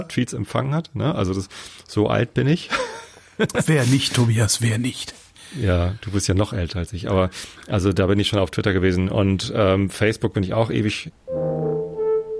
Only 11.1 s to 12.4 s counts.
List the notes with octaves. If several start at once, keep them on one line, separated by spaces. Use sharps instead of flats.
E2 D#3 C5
A4
A4